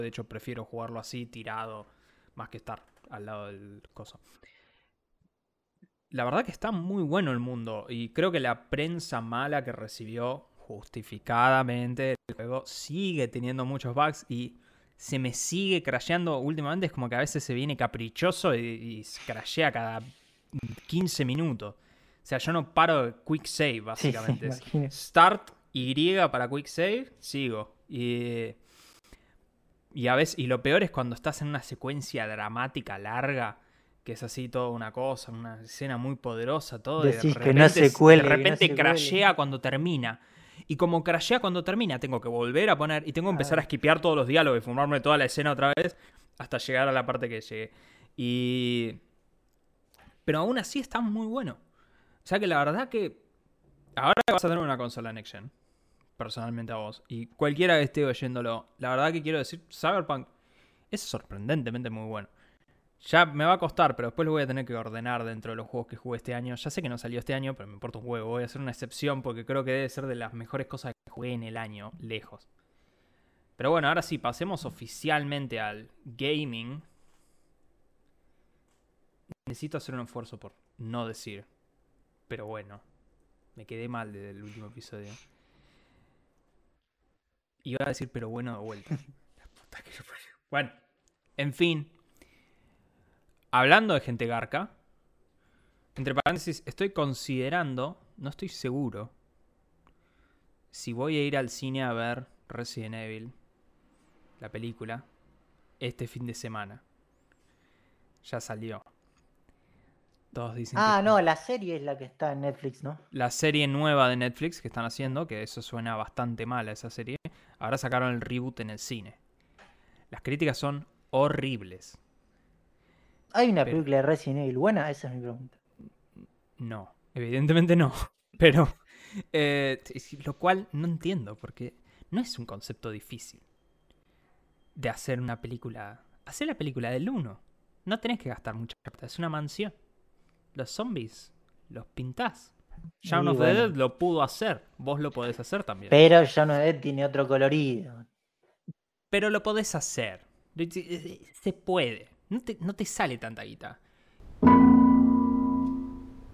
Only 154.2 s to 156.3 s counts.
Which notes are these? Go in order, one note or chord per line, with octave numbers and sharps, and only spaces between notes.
F2 A#3 B5